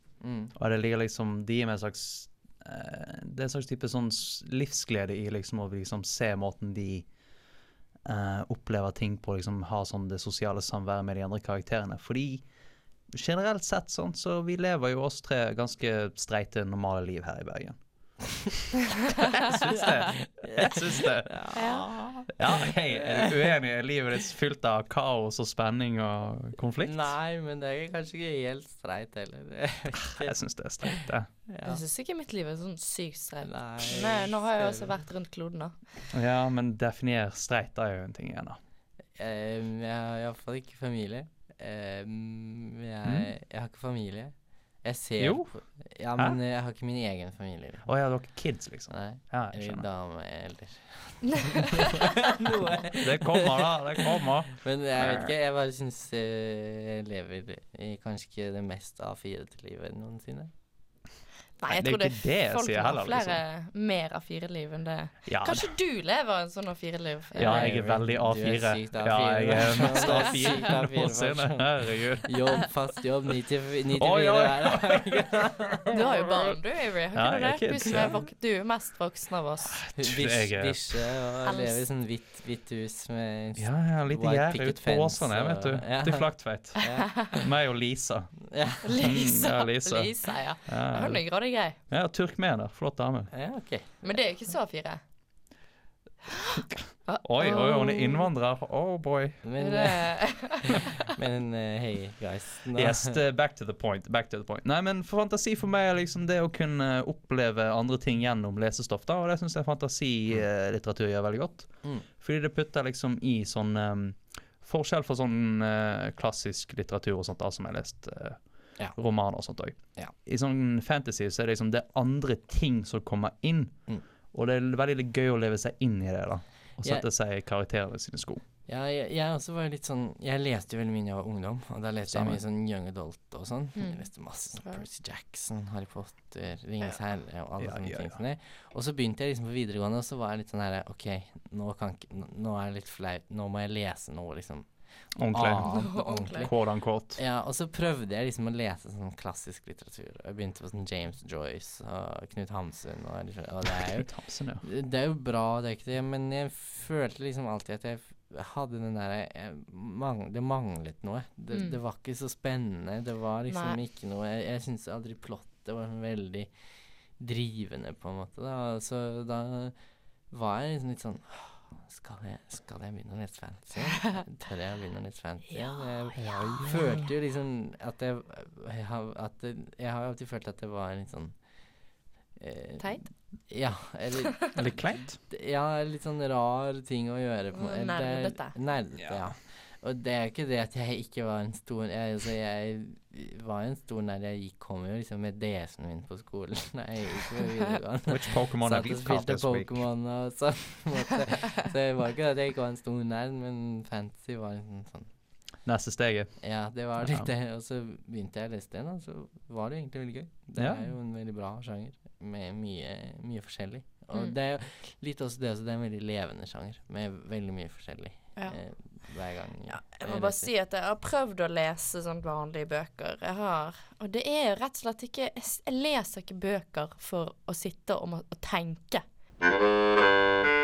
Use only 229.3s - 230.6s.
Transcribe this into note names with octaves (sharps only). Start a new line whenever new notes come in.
F2
G2
G#2
G#2
G2
D3